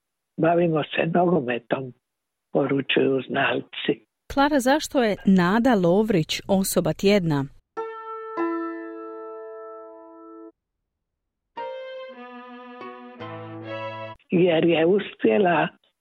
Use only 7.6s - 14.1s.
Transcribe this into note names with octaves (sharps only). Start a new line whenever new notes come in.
A4
E4 A5
A#4 C5 D5 A#5
B3
F#4
A2 E3 B4 C6
C#5 E5 B5